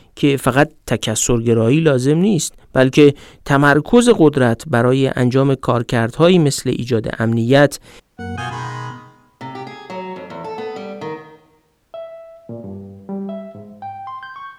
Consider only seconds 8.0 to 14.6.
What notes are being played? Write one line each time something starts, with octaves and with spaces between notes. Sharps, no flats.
F#2 A#3 F#5
B2 F4 F#4 G#5 D#6 G6
B2 D#3 G#3 B5
C3
G4
G#4
F#3
F2
E2
A4
B3
G3
D#3
E5
A#2
G2
G3
E5
G#2
G5
C6
G6
C#6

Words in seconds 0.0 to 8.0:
که فقط تکسرگرایی لازم نیست بلکه تمرکز قدرت برای انجام کارکردهایی مثل ایجاد امنیت